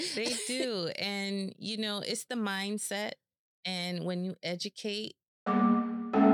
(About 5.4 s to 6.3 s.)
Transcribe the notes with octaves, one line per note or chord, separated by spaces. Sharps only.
G3 A#3 B3 G#4 D6
G#3 A#3 C#4 A4 E5 G5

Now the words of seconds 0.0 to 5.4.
they do. And, you know, it's the mindset. And when you educate